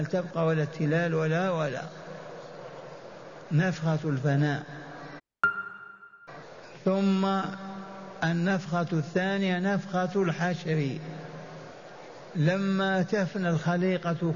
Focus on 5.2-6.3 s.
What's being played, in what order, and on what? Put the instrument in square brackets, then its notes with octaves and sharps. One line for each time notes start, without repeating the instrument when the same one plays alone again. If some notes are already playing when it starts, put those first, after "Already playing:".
[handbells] F6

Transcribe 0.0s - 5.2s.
تبقى ولا التلال ولا ولا. نفخة الفناء.